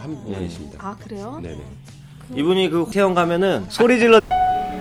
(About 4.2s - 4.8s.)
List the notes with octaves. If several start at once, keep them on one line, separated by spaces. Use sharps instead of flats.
F#3 A3 D4 G#4 F#5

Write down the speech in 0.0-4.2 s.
한 분이십니다. 아 그래요? 네네. 이분이 그 태영 가면은 소리 질러